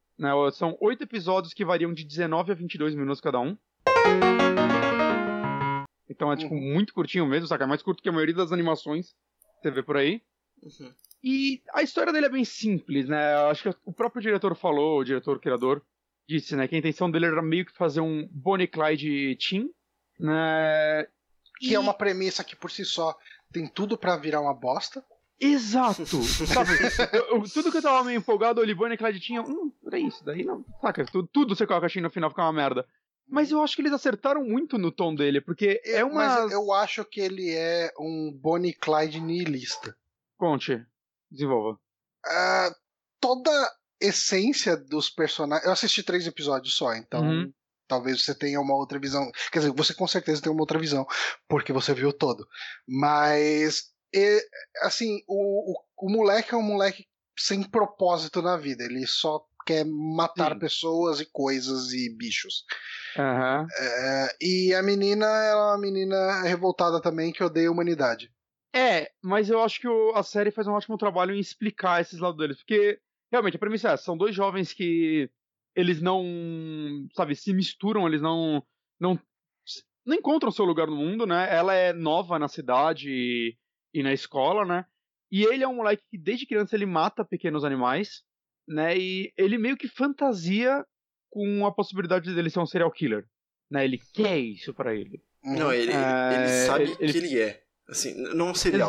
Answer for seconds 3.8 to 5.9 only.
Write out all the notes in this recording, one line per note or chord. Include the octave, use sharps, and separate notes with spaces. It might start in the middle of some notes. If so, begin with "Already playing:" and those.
C5
A#4
F#3 G#4
A#3 F#4
F#3 C#4
A#2 D#4
C#4
A#3
C#4
A#3
D#4
G#3 F4
G#3
C#3
C#3